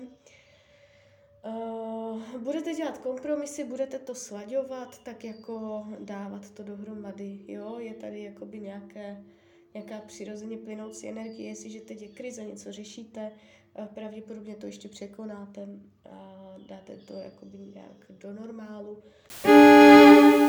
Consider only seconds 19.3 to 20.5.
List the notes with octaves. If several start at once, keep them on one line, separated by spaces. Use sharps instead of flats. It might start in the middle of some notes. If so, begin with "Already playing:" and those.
D4 G#4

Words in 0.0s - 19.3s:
Uh, budete dělat kompromisy, budete to slaďovat, tak jako dávat to dohromady, jo, je tady jakoby nějaké, nějaká přirozeně plynoucí energie, jestliže teď je krize, něco řešíte, uh, pravděpodobně to ještě překonáte a dáte to jakoby nějak do normálu,